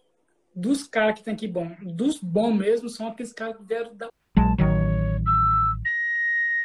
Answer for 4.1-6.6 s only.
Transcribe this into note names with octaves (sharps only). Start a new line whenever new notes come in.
A#1 F#3 G#3 A5
A1 D#3 F#3 C#5
E6
A#6